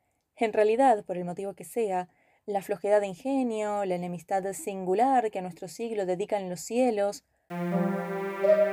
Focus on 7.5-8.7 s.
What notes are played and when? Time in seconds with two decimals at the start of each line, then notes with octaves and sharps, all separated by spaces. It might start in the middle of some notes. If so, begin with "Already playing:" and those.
Already playing: F3
7.71 G3
8.43 D5
8.47 D#5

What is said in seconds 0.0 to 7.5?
En realidad, por el motivo que sea, la flojedad de ingenio, la enemistad singular que a nuestro siglo dedican los cielos,